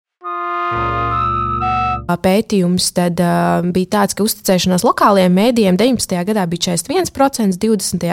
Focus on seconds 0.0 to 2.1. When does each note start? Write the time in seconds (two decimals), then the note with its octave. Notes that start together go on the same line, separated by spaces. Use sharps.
0.24 F4 D#6
0.71 C#2 A#2
1.10 E6
1.61 F#5 E6